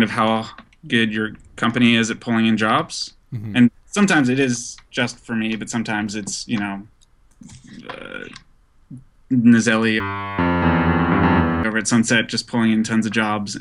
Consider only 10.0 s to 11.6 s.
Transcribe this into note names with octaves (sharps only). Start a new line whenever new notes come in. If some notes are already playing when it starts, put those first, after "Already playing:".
Already playing: G2
F2
E2
F2
F2
G2
F2
E2